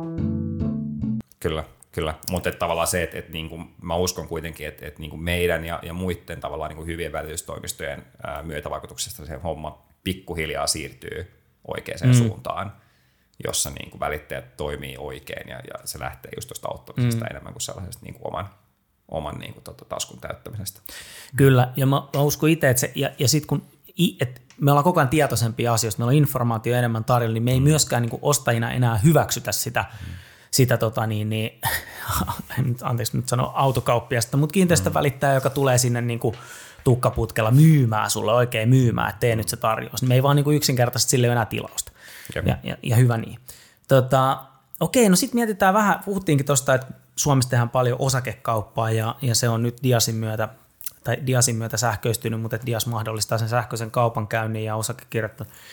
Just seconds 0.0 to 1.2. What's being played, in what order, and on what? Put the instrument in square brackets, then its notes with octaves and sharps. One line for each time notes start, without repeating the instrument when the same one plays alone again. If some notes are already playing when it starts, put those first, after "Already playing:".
Already playing: [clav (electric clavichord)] E3
[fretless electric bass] F#2 D3 A3
E2 D3 A3
B2 A3 C#4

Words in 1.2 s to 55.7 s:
Kyllä, kyllä. Mutta et tavallaan se, että et niinku, mä uskon kuitenkin, että et niinku meidän ja, ja muiden tavallaan niinku hyvien välitystoimistojen ää, myötävaikutuksesta se homma pikkuhiljaa siirtyy oikeaan mm. suuntaan, jossa niinku välittäjät toimii oikein ja, ja se lähtee just tuosta auttamisesta mm. enemmän kuin sellaisesta niinku oman, oman niinku tota taskun täyttämisestä. Kyllä, ja mä, mä uskon itse, että se, ja, ja sitten kun i, et me ollaan koko ajan tietoisempia asioista, meillä on informaatio enemmän tarjolla, niin me ei mm. myöskään niin kuin ostajina enää hyväksytä sitä, mm. sitä tota niin, niin, nyt- anteeksi nyt sano autokauppiasta, mutta kiinteistövälittäjä, joka tulee sinne niin kuin tukkaputkella myymään sulle oikein myymään, että tee nyt se tarjous. Me ei vaan niin kuin yksinkertaisesti sille enää tilausta. Jep. Ja, ja, ja hyvä niin. Tota, okei, no sitten mietitään vähän, puhuttiinkin tuosta, että Suomessa tehdään paljon osakekauppaa ja, ja se on nyt Diasin myötä tai Diasin myötä sähköistynyt, mutta että Dias mahdollistaa sen sähköisen kaupankäynnin ja osakekirjat on